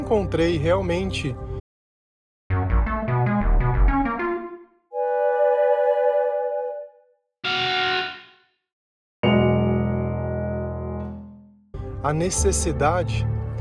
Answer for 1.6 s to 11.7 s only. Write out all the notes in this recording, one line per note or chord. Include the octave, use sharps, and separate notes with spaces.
F#2
A#1
A3
B2
G#3
D#1
B2
F#1
C#4
A#3
F4
B4 D5 G#5
F#4 F5
E1 F#3 G#3 D#5 C#7 F7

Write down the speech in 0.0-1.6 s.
encontrei realmente